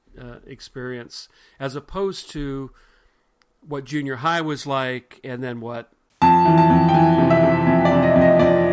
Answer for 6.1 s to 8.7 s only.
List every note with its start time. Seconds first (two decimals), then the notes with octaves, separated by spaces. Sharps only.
6.22 F2 A5
6.45 E3
6.58 A5
6.70 F2
6.89 G5
6.94 E3 G#5
7.18 C3
7.30 E5
7.43 C3
7.67 F2
7.85 D5
7.91 C3
8.03 D#5
8.15 F2
8.21 D#5
8.39 F2 D5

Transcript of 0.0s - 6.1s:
uh, experience, as opposed to what junior high was like, and then what